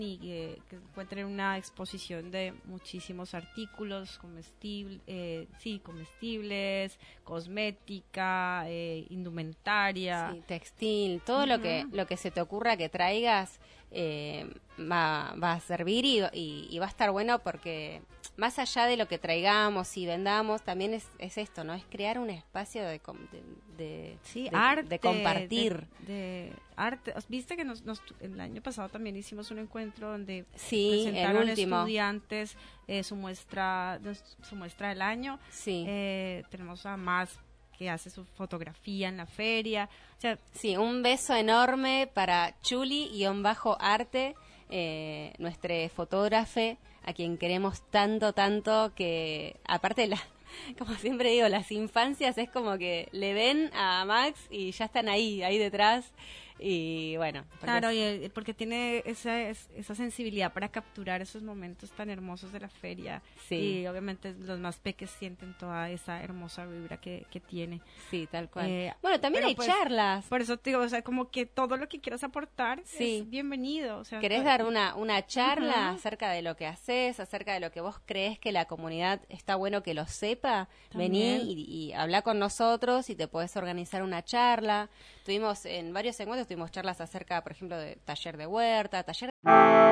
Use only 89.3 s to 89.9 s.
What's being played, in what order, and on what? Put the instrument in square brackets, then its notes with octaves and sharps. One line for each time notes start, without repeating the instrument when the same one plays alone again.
[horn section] C3 E3 A3 G4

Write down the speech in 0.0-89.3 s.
y que, encuentren una exposición de muchísimos artículos comestibles, eh, sí, comestibles, cosmética, eh, indumentaria. textil, todo lo, que, lo que se te ocurra que traigas eh, va, va a servir y va a estar bueno porque más allá de lo que traigamos y vendamos, también es, es esto, ¿no? Es crear un espacio de, de, sí, arte, de compartir. De, arte. ¿Viste que nos, el año pasado también hicimos un encuentro donde sí, presentaron estudiantes eh, su muestra su muestra del año? Sí. Eh, tenemos a más que hace su fotografía en la feria. O sea, sí, un beso enorme para Chuli-arte, eh, nuestro fotógrafe a quien queremos tanto, tanto que aparte la, como siempre digo, las infancias es como que le ven a Max y ya están ahí, ahí detrás y bueno. Claro, y, porque tiene esa, esa sensibilidad para capturar esos momentos tan hermosos de la feria. Sí. Y obviamente los más peques sienten toda esa hermosa vibra que, que tiene. Sí, tal cual. Eh, bueno, también hay pues, charlas. Por eso te digo, o sea, como que todo lo que quieras aportar sí. es bienvenido. O sea, ¿Querés dar una, una charla acerca de lo que haces, acerca de lo que vos crees que la comunidad está bueno que lo sepa? Vení y, y habla con nosotros y te puedes organizar una charla. Tuvimos en varios segmentos tuvimos charlas acerca, por ejemplo, de taller de huerta, taller